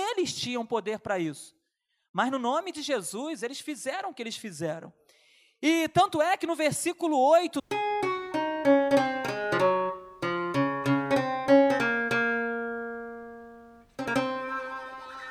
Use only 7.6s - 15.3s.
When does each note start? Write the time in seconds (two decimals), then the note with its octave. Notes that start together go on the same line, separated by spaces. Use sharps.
7.71 G#4
8.03 F#4
8.34 D#4
8.65 C#4
8.91 C#4
8.97 C4
9.25 A#3
9.28 G#3
9.52 F3
9.59 F#3
10.22 F3
10.54 C#3
10.86 C#3
11.11 C#4
11.16 C4
11.48 C#4
11.70 C4
11.80 A#3
12.11 A#3
13.99 C4
14.07 A#3
14.16 C4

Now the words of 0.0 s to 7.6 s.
eles tinham poder para isso. Mas no nome de Jesus, eles fizeram o que eles fizeram. E tanto é que no versículo 8